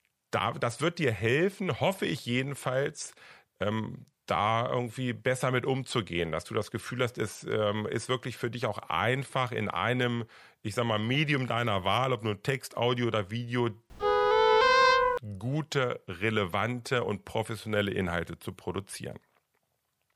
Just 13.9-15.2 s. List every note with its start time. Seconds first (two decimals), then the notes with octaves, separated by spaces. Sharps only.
14.01 G#4 B4
14.31 A4
14.61 C5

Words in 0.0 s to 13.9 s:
da, das wird dir helfen, hoffe ich jedenfalls, ähm, da irgendwie besser mit umzugehen, dass du das Gefühl hast, es ähm, ist wirklich für dich auch einfach in einem, ich sag mal, Medium deiner Wahl, ob nur Text, Audio oder Video,